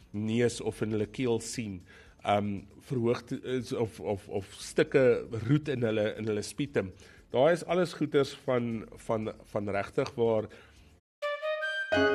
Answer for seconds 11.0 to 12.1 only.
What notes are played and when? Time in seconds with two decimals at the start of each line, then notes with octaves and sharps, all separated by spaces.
11.22 D5
11.42 D#5
11.61 G6
11.92 C#4 G#4 D#5 F#6